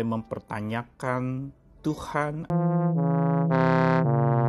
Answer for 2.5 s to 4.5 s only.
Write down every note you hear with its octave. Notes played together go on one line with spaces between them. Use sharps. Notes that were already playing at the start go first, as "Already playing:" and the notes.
Already playing: E3 F3
C#3
C3
A#2 C#3
C3